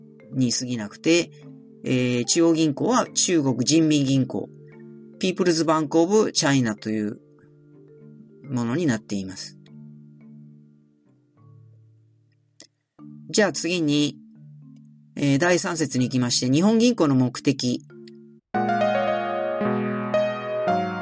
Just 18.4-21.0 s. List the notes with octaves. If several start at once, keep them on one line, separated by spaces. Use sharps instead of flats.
A#2 G#3 F#5
F5
D#5
C#5
D#5
B2 G#3
D#5
G#2 F#3 F5